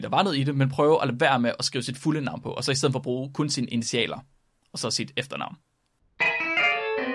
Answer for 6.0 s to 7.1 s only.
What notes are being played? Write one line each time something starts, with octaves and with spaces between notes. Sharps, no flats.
A#4 E5 G#5 B5
E4
G#4 D5 D#5 F5
A4 C#5
B3 C4 G4 D#5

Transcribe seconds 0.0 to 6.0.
der var noget i det, men prøve at lade være med at skrive sit fulde navn på, og så i stedet for at bruge kun sine initialer, og så sit efternavn.